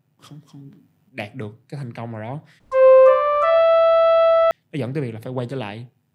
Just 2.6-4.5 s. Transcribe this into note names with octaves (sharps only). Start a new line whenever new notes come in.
C5
D5
E5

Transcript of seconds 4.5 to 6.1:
Nó dẫn tới việc là phải quay trở lại.